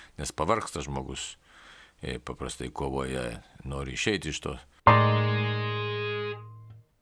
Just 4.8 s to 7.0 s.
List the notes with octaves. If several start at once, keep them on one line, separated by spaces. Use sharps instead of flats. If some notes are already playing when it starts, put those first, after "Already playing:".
A2 D#3 D#4 G#4 D5 D#5 C6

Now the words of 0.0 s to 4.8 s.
nes pavarksta žmogus, e, paprastai kovoje, nori išeiti iš to